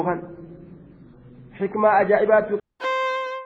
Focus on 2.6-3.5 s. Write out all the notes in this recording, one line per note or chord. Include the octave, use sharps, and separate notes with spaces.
C5